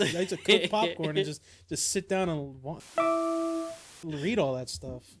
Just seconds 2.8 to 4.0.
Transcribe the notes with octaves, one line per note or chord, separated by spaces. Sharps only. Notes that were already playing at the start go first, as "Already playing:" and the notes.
E4 E5 D6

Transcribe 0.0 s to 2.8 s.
I used to cook popcorn and just just sit down and